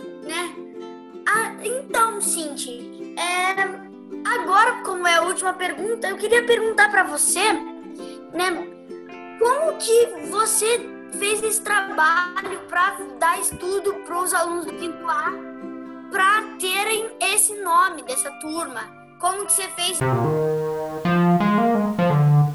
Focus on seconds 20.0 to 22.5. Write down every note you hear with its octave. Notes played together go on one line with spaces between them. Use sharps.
C3
A#2
D#3
F3
G#3
A#3
G#3
F3
D3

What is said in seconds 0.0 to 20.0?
né? Ah, então, Cindy, é, agora como é a última pergunta, eu queria perguntar para você, né? Como que você fez esse trabalho para dar estudo para os alunos do quinto A para terem esse nome dessa turma? Como que você fez